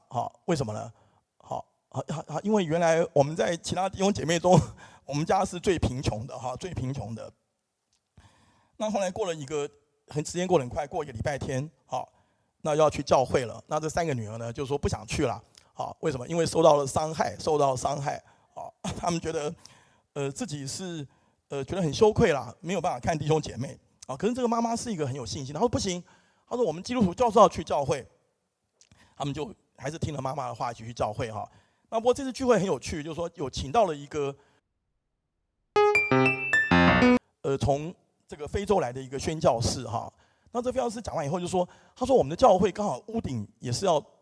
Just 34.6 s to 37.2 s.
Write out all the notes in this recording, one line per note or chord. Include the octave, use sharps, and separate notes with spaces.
G#4
D7
C3
E7
A6
F2
B1
B3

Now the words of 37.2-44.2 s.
呃，从这个非洲来的一个宣教士哈。那这宣教士讲完以后就说，他说我们的教会刚好屋顶也是要，